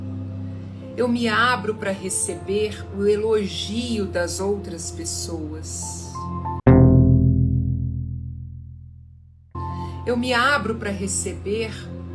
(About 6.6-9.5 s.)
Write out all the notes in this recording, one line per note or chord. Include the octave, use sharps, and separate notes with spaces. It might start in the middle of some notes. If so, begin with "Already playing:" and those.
E1 C3